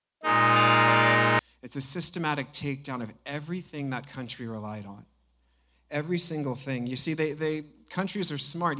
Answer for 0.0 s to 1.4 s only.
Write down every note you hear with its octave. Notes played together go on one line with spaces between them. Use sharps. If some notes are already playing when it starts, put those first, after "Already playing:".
A#2 G#3 D#4
D5 F5
D5 F5